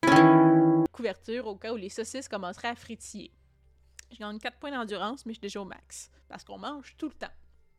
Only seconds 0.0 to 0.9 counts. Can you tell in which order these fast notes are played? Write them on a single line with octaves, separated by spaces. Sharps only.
E4 C#4 D#3 E3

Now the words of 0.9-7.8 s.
couvertures au cas où les saucisses commenceraient à fritiller. Je gagne 4 points d'endurance, mais je suis déjà au max. Parce qu'on mange tout le temps.